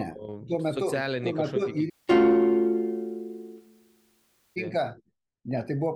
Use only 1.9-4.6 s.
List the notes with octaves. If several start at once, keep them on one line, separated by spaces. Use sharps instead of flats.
A3 C#4 F4 F#4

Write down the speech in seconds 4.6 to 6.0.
rinką, Ne, tai buvo